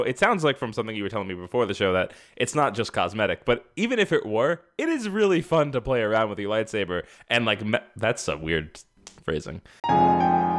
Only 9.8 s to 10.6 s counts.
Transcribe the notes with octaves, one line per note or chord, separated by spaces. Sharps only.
A#5
F1 F2 D3 F3 G#3 G#5
G5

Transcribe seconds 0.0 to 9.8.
It sounds like from something you were telling me before the show that it's not just cosmetic. But even if it were, it is really fun to play around with your lightsaber. And like me- that's a weird phrasing.